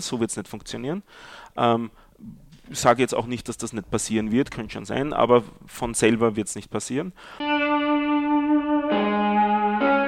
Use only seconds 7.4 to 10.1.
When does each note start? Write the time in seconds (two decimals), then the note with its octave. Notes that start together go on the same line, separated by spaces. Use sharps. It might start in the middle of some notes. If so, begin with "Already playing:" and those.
Already playing: D4
8.92 G#3
9.81 C#4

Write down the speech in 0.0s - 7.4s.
So wird es nicht funktionieren. Ähm, sage jetzt auch nicht, dass das nicht passieren wird, könnte schon sein, aber von selber wird es nicht passieren.